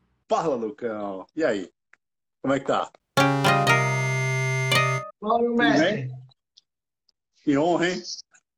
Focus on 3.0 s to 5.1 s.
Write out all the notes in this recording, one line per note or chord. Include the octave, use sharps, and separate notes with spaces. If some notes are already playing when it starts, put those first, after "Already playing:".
C#3 C#4 G4
G3 F4 D#5
C3 A#4 D#5 C7
D5 D#5